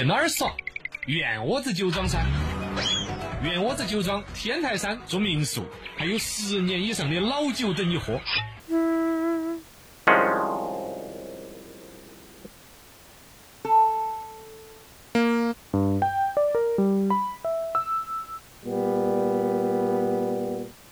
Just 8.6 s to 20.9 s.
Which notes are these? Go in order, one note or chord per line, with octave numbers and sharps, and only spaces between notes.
E4
C2 D#3 F3 G#3 C#4 F#5
A4
A#3
G2
G5
D5
A#4
G3
B5
E5
E6
A#2 G3 B3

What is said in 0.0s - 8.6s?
去哪儿耍？院窝子酒庄噻。院窝子酒庄天台山住民宿，还有十年以上的老酒等你喝。